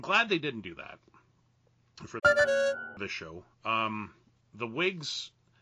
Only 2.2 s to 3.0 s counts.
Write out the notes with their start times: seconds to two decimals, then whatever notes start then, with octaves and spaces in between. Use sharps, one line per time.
2.24 D5 F6
2.36 D5 F#6
2.46 C#5